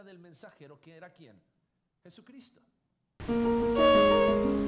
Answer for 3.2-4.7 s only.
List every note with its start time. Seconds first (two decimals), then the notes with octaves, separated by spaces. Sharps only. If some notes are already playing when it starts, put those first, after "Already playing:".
3.28 A#3
3.45 A#4
3.62 A#3
3.78 D#4 C#5
3.95 G#3
4.11 A#4
4.28 G#3
4.44 C#4